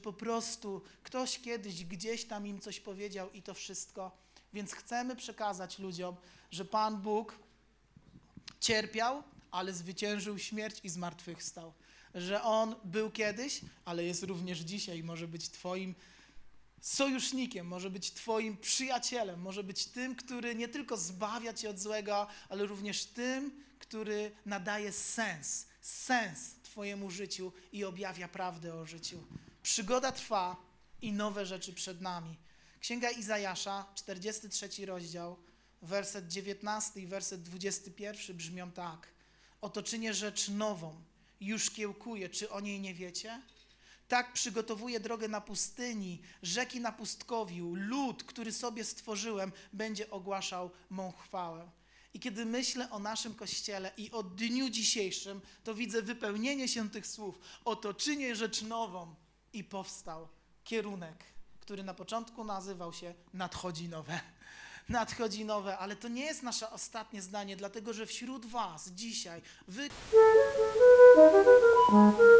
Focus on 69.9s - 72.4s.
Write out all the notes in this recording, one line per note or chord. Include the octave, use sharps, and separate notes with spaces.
A4
C#5
A4
B4
B4
D#4
G4
B4
A#4
B5
G#3
A#4